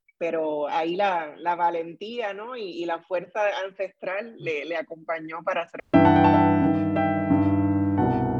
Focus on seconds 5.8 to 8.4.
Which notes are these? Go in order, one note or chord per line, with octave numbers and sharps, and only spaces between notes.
G2 E3 E5 G5
F#5 A5
G5
A5
E5 G5
G2 D#3
E5 G5
G2 D#3
C2 B2 F#5 A5